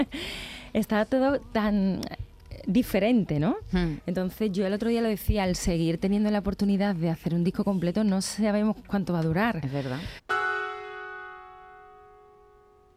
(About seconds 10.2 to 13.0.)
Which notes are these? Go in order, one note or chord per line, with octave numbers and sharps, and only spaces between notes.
F#4 G#4 E6 F#6